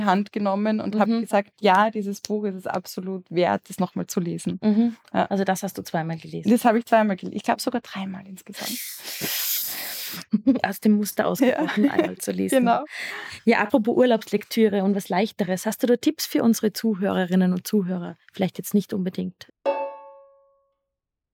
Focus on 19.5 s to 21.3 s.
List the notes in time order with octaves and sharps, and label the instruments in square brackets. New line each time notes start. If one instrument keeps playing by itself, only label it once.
[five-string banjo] C#5 A5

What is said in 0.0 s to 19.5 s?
Hand genommen und habe Mhm. gesagt, ja, dieses Buch ist es absolut wert, das nochmal zu lesen. Mhm. Ja. Also das hast du zweimal gelesen. Das habe ich zweimal gelesen. Ich glaube sogar dreimal insgesamt. Aus dem Muster ausgebrochen, einmal zu lesen. Genau. Ja, apropos Urlaubslektüre und was Leichteres. Hast du da Tipps für unsere Zuhörerinnen und Zuhörer? Vielleicht jetzt nicht unbedingt